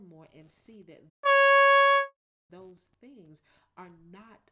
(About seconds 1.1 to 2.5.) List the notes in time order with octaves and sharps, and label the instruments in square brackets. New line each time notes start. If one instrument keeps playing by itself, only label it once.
[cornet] C#5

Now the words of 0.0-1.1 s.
more and see that